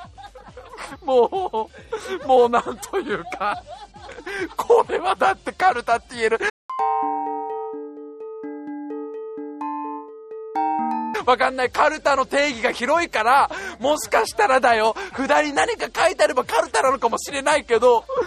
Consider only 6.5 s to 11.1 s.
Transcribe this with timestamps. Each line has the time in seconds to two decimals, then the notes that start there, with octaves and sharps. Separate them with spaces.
6.70 C6
6.79 A4 G5 A#5
7.02 D4
7.26 A4
7.50 A4
7.73 D4
7.97 A4
8.20 A4
8.44 D4
8.67 D4
8.90 A4
9.14 A4
9.38 D4
9.61 D4 A5 C6
9.85 A4
10.08 A4
10.31 A4
10.55 D#4 G5 A#5
10.79 A#3
10.91 A5